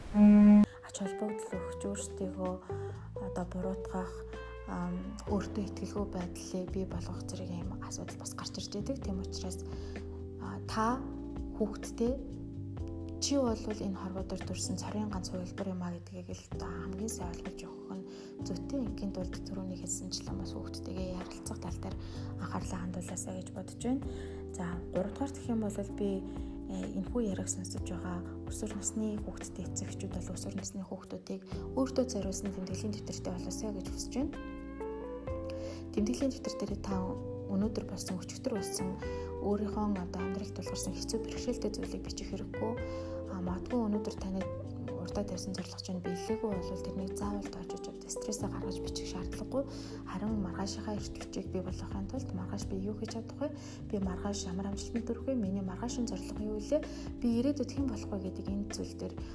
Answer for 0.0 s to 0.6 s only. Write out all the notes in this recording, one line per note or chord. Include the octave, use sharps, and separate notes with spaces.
G#3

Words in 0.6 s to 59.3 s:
ач холбогдол өгч өөрсдийгөө одоо буруутгах өөртөө ихтгэлгүй байдлыг бий болгох зэрэг юм асуудал бас гарч ирж байдаг. Тийм учраас та хүүхдтэй чи бол энэ хорвоодор төрсэн цорын ганц хувилбар юм а гэдгийг л хамгийн сайн ойлгож өгөх нь зүйтэй ингийн тулд түрүүний хэлсэнчлэн бас хүүхдтэйгээ ярилцах тал дээр анхаарлаа хандуулаасаа гэж бодож байна. За 3 дугаар гэх юм бол би энэхүү яриг сонсож байгаа өсвөр насны хүүхдтэй эцэгчүүд бол өсвөр насны хүүхдүүдийг өөртөө зориулсан тэмдэглэлийн дэвтэртэй болоосаа гэж хүсэж байна. Тэмдэглэлийн дэвтэр дээр та өнөөдөр болсон өчигдөр болсон өөрийнхөө одоо амьдралд тулгарсан хэцүү бэрхшээлтэй зүйлийг бичих хэрэггүй. А магадгүй өнөөдөр таны урдаа тавьсан зорилго чинь биелээгүй бол тэрнийг заавал тоожж стрессээ гаргаж бичих шаардлагагүй. Харин маргаашийнхаа эртгчийг бий болгохын тулд маргааш би юу хийж чадах вэ? Би маргааш ямар амжилтанд хүрэх вэ? Миний маргаашийн зорилго юу вэ? Би ирээдүйд хэн болох вэ гэдэг энэ зүйл дээр